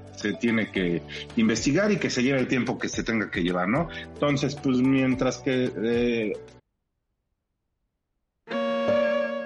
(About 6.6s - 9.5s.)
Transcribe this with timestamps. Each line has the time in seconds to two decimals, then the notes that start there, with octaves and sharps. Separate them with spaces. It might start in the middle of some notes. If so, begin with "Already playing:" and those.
8.48 A#3 C#5
8.88 D5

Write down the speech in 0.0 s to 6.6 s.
se tiene que investigar y que se lleve el tiempo que se tenga que llevar, ¿no? Entonces, pues mientras que, eh,